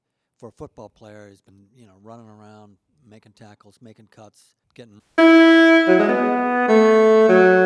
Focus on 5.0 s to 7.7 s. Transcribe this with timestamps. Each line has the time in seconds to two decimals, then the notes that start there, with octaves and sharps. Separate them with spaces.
5.18 E4
5.88 F#3
5.99 G#3
6.08 B3
6.68 A3
7.29 F#3